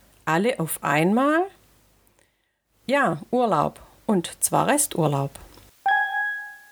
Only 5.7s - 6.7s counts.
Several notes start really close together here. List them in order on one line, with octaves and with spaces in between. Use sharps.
G5 G#6 G#5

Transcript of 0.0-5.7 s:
Alle auf einmal? Ja, Urlaub. Und zwar Resturlaub.